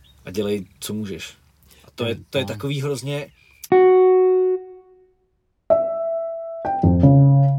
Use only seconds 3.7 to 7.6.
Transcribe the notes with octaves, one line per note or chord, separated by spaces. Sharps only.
F#4
E5
G5
F2
C#3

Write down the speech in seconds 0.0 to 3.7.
a dělej, co můžeš. A to je, to je takový hrozně,